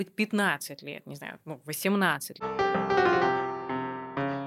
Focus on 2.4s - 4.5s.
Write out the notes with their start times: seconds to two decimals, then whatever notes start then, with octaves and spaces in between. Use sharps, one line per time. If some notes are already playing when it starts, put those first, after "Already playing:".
Already playing: C2 A4
2.59 G4
2.74 C2
2.90 G4
2.97 F#4
3.05 F4
3.13 F#4
3.22 C3 G4
3.69 C3
4.17 C#3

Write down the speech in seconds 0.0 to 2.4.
быть 15 лет, не знаю, ну, 18